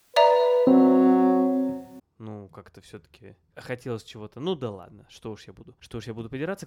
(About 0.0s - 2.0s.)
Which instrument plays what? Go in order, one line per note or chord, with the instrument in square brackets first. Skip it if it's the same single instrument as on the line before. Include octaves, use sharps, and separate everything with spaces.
[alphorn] B4 [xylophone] D5 E5 A#5
[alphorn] F#3 [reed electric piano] C4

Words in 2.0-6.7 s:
ну, как-то все-таки хотелось чего-то. Ну да ладно, что уж я буду. Что уж я буду подираться.